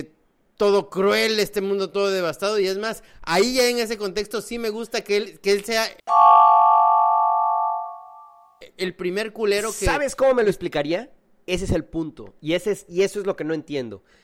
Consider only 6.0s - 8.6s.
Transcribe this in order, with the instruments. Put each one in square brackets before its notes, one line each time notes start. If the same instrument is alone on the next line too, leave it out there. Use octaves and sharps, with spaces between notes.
[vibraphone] F5 F#5 G#5 A5 C#6 D6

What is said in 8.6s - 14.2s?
el primer culero que... ¿Sabes cómo me lo explicaría? Ese es el punto. Y, ese es, y eso es lo que no entiendo.